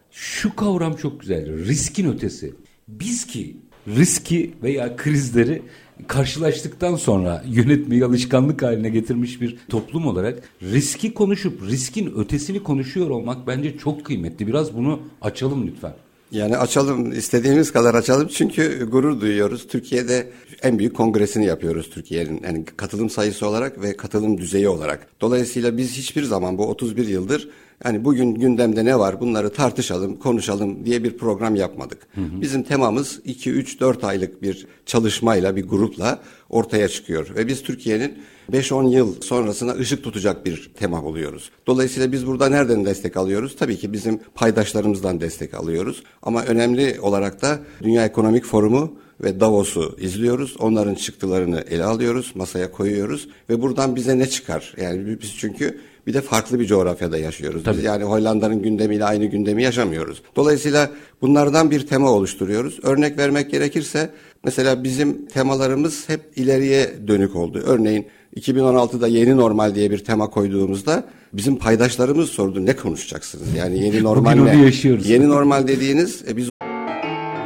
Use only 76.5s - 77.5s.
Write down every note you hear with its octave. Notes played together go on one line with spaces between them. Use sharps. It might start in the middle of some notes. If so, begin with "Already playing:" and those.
A#3 C#4 F#4 A4 F5
D#4 E5 G5 G#5
D#3 E4 A4 C#7 D#7 F7
A#1 F4